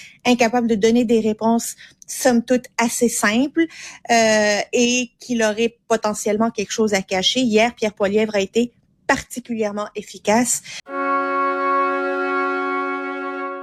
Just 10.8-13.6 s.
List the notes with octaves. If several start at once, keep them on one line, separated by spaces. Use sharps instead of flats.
C#4 F#4